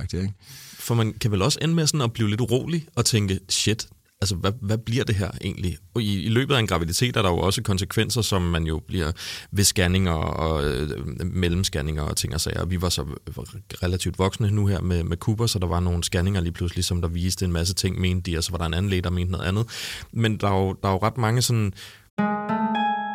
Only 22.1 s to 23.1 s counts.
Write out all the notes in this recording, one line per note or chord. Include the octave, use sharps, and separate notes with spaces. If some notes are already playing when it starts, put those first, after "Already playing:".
G#3
A3
G#5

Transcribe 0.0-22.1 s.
Ikke? For man kan vel også ende med sådan at blive lidt urolig og tænke, shit, altså hvad, hvad bliver det her egentlig? Og i, i løbet af en graviditet er der jo også konsekvenser, som man jo bliver ved scanninger og øh, mellemscanninger og ting og sager. Vi var så relativt voksne nu her med, med Cooper, så der var nogle scanninger lige pludselig, som der viste en masse ting, mente de, og så var der en anden læge, der mente noget andet. Men der er jo, der er jo ret mange sådan,